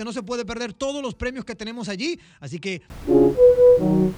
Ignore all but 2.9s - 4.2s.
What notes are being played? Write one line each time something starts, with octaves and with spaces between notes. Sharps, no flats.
C#3 C#4 D4 F4 F#4 G#4
B4
D#3 F#3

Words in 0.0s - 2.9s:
no se puede perder todos los premios que tenemos allí, así que